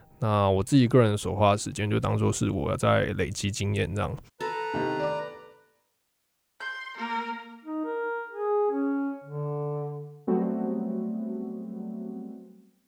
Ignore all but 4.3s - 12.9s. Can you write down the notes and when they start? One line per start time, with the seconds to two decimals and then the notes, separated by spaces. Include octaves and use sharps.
4.40 A4 B4 A#5
4.74 C3 D#3 B3
5.00 D5 D6
6.61 C6 G6
6.97 A#3 A#4
7.65 D#4
7.85 A#4
8.30 G#4
8.71 C#4
9.24 D3
10.27 F#3 G3 A3 B3 C4 F#4